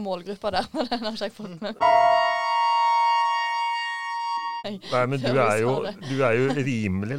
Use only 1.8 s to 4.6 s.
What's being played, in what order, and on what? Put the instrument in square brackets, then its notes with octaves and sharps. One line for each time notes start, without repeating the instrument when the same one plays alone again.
[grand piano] E5 F5 B5 [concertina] A#5 C#6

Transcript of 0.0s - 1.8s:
målgruppa der, men den har ikke jeg fått med